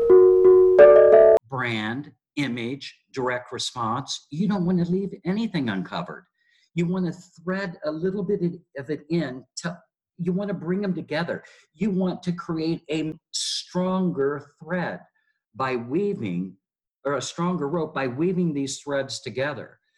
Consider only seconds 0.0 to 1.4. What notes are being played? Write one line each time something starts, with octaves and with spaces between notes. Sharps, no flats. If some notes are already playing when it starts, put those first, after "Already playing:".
Already playing: A#4
F#4
F#4
A4 D5
D#5
A4 E5